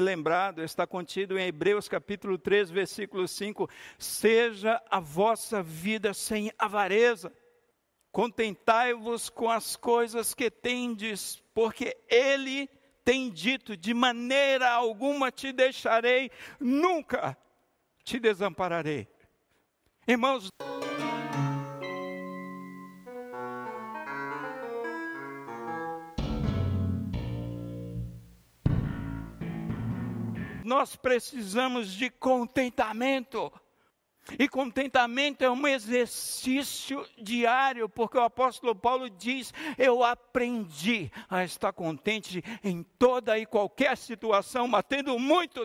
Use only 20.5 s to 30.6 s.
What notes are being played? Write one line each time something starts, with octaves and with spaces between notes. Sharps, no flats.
C#4 B4
D3 D5 G6
A3 A#3 D#4
C#3 A4
F#3 C6 B6
B3
B2
A3
D#4
C#3
D3
C4
A#3
E4
C#3
A#2
E3
F1 D2
F#2 C3 G#3 A3
A#1
G#2 D3 G3
A1
E3 A3
A2 C3
A2 F3 F#3 B3
C2 F2 G#2 C3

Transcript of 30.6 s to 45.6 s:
nós precisamos de contentamento. E contentamento é um exercício diário, porque o apóstolo Paulo diz: Eu aprendi a estar contente em toda e qualquer situação, mas tendo muito,